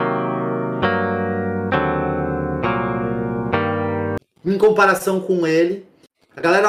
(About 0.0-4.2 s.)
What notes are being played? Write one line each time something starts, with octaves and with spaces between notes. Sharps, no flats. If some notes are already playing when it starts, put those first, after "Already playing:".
Already playing: C3 D#3 F#3 A#3
G2 F#3 A#3
D#2 D3 F#3 C4
C2 A#2 F#3 A#3
G2 D#3 G3 A#3